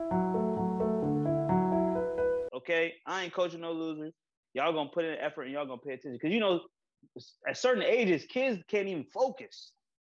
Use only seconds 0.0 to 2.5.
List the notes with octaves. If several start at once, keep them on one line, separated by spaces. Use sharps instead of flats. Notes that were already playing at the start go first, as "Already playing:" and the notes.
Already playing: E4
F#3
A3
F#3
A3
D3
E4
F#3
E4
B4
B4